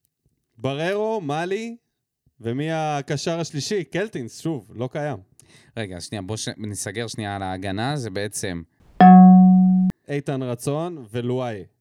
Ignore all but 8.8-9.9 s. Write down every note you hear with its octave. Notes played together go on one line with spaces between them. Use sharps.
F#3